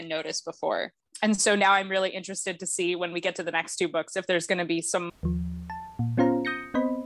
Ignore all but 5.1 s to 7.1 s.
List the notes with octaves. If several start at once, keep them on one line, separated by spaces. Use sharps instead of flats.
D#2 F3
A5
A#2
B3 C#4 F4 C5 F5 A#5
D#6 G6 A#6 C#7
B3 C4 C5 D#5 B5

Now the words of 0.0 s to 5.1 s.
noticed before. And so now I'm really interested to see when we get to the next two books if there's going to be some